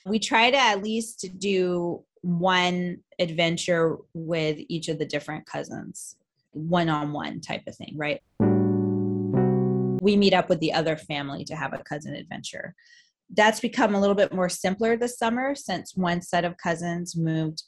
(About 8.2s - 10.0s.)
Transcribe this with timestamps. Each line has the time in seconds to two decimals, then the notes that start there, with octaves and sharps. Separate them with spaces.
8.40 A2 G3 D4 F#4
9.33 C3 G3 C4 F#4